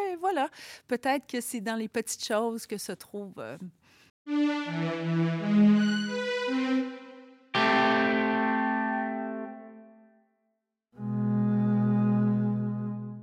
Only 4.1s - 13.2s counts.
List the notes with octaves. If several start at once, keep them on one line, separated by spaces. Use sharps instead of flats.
D4
E3
E3
G#3
F#6
B4
C4
A3 C4 G4
B2 G#3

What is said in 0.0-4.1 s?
voilà, peut-être que c'est dans les petites choses que se trouve euh,